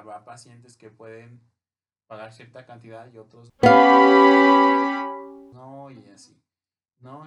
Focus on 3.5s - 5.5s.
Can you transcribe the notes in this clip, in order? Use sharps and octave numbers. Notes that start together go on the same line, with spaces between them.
B3 C#4 G4 F5 B5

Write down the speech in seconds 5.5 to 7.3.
no, y así. ¿No?